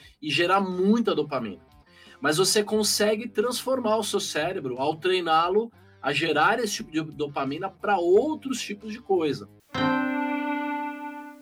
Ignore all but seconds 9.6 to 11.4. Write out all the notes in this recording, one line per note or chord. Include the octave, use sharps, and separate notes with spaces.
C4 D4 G5 A5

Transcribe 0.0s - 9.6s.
e gerar muita dopamina mas você consegue transformar o seu cérebro ao treiná-lo a gerar esse tipo de dopamina para outros tipos de coisa.